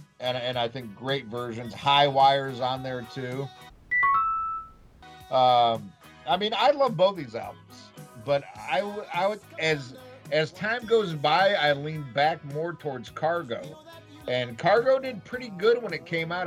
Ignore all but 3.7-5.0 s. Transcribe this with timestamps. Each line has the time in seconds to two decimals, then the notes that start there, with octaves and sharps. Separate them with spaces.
3.91 B6
4.03 C#6
4.14 E6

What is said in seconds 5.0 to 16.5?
Um, I mean, I love both these albums, but I I would as as time goes by, I lean back more towards Cargo, and Cargo did pretty good when it came out.